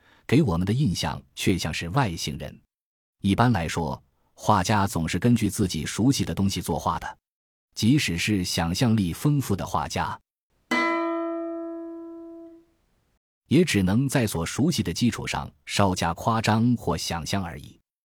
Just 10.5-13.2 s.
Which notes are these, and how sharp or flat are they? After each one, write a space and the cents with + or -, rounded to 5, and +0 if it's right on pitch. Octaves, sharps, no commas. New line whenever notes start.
E4 +20 D#5 -20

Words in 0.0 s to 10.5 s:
给我们的印象却像是外星人。一般来说，画家总是根据自己熟悉的东西作画的，即使是想象力丰富的画家，